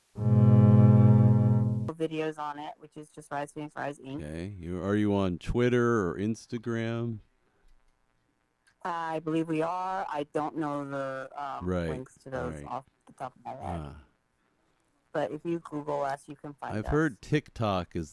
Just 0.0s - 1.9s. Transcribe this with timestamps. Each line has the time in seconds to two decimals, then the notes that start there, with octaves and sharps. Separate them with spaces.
0.19 G#2 B2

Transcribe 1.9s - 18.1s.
of videos on it, which is just Rise Phoenix Rise Inc. okay, you are you on Twitter or Instagram? I believe we are. I don't know the um, Right, links to those right. off the top of my head. Ah. But if you Google us, you can find I've us. heard TikTok is